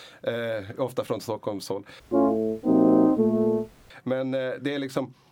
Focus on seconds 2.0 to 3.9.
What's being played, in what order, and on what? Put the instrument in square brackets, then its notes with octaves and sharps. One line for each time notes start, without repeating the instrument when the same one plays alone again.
[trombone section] A2 A3 C#4 F4
C3 F#3 A#3 C4 D#4
A#2 A3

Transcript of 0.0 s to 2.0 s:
Eh, ofta från Stockholmshåll.